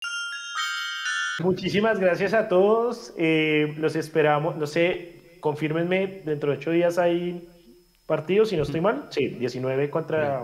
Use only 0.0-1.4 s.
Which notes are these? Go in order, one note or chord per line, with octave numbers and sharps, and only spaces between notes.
F6 F7
G#6 F7
D#6 E6 G6 A#6 C#7 G7
F6 F#6 A6 F7